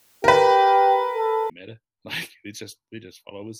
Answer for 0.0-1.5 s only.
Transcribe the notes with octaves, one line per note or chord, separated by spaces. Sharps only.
G4 A#4 B4
A4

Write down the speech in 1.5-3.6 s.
matter. Like it's just they're just followers.